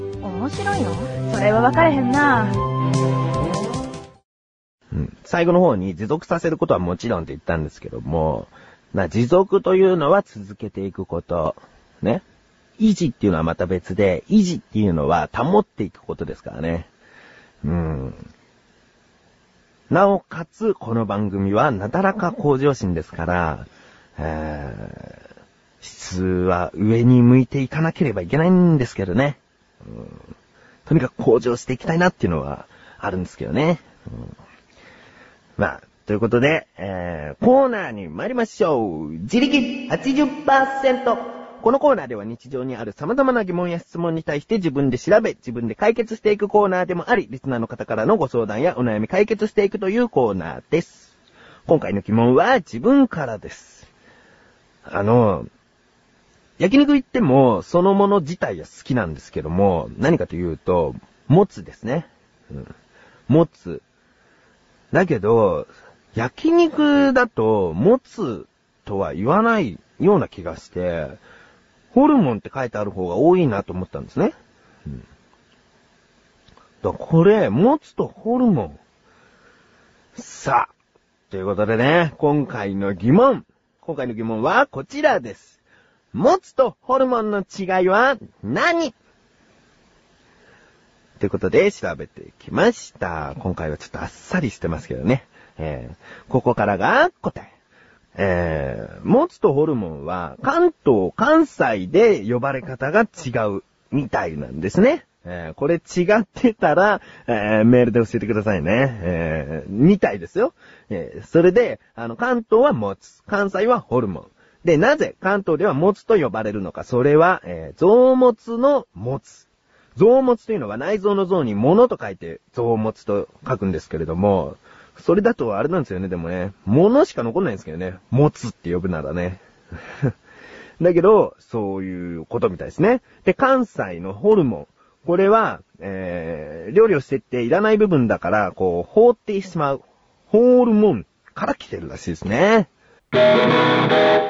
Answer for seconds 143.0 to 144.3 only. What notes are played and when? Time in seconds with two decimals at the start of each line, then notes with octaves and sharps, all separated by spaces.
143.14 A#2 G4 D#5
143.35 A3 F#4 A#4 B4
143.48 B2 D#3 A3 B3 F#4 B4
143.91 G#4 B4 D#5 G5